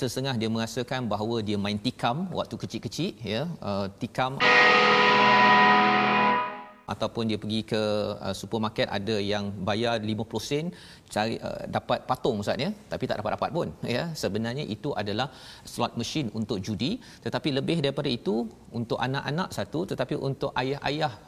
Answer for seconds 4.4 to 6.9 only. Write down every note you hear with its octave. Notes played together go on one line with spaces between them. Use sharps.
G#3 B3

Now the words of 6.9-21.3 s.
ataupun dia pergi ke uh, supermarket ada yang bayar 50 sen cari uh, dapat patung ustaz ya. Tapi tak dapat dapat pun ya. Sebenarnya itu adalah slot machine untuk judi. Tetapi lebih daripada itu untuk anak-anak satu tetapi untuk ayah-ayah